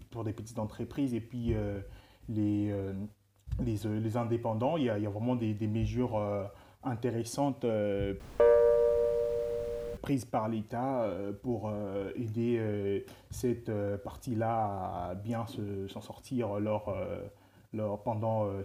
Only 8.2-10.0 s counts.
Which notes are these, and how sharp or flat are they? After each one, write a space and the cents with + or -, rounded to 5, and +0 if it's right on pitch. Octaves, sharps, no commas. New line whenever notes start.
A#4 +25 D5 +0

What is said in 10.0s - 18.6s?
prises par l'État euh, pour euh, aider euh, cette partie-là à bien se- s'en sortir lors, lors, pendant